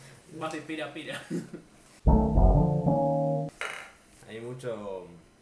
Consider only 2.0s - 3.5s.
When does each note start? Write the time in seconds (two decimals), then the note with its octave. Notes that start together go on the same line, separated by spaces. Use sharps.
2.06 B1 D#3 A3 C#4
2.35 F#1 B1 F#2
2.55 D3 F3
2.86 D#3 A#3 C#4